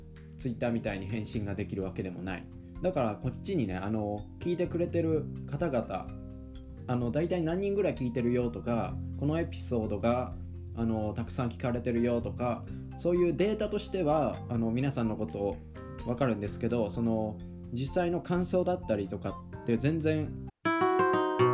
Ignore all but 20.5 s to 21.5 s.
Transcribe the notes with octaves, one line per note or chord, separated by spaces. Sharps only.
E4
F#4
C5
D#4
B2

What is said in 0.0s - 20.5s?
Twitter みたいに返信ができるわけでもない。だからこっちにねあの聞いてくれてる方々あの大体何人ぐらい聞いてるよとかこのエピソードがあのたくさん聞かれてるよとかそういうデータとしてはあの皆さんのことを分かるんですけどその実際の感想だったりとかって全然